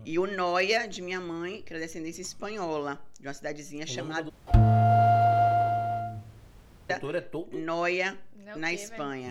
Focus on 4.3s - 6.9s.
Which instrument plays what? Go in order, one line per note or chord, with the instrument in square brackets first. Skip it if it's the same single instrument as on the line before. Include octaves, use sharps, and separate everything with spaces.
[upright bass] A2 [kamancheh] F5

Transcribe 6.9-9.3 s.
doutor é todo... Noia, Não é o na quê, Espanha.